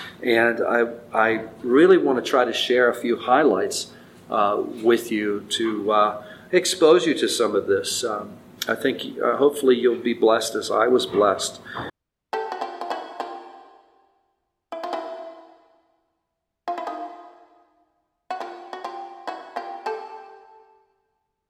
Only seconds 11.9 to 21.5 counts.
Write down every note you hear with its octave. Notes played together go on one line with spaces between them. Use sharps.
G4 A4
F#4
F4 G4
F4
E4 F#4
F4 G4
E4
F4
E4 F#4
F4
E4
D#4 F4
F#4
F4 G4
F#4
F4 G4
E4 F#4
F4 G4
G4 A4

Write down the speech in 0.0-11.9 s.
and I I really want to try to share a few highlights uh, with you to uh, expose you to some of this. Um, I think uh, hopefully you'll be blessed as I was blessed.